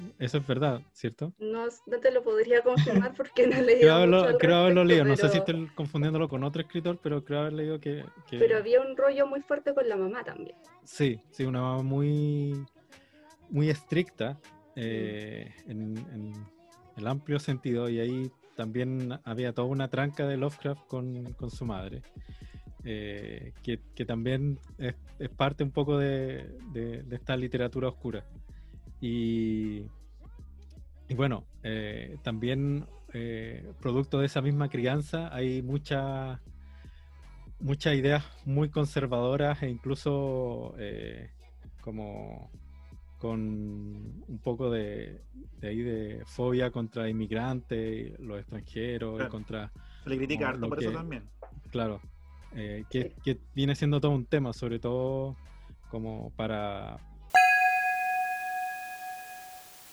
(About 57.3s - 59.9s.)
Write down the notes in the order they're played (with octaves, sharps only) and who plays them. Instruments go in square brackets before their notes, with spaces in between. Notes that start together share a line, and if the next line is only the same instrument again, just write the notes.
[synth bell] F#5 G#6 D#7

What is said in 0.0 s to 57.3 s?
eso es verdad, ¿cierto? No, te lo podría confirmar porque no leído. Creo haberlo, creo haberlo leído, no sé si estoy confundiéndolo con otro escritor, pero creo haber leído que, Pero había un rollo muy fuerte con la mamá también. Sí, sí, una mamá muy, muy estricta eh, en, el amplio sentido, y ahí también había toda una tranca de Lovecraft con, con su madre, eh, que, que, también es, parte un poco de, de, esta literatura oscura. Y, y bueno, eh, también producto de esa misma crianza hay muchas muchas ideas muy conservadoras e incluso como con un poco de, ahí de fobia contra inmigrantes, los extranjeros, y contra... Se le critica harto por eso también. Claro, eh, que, viene siendo todo un tema, sobre todo como para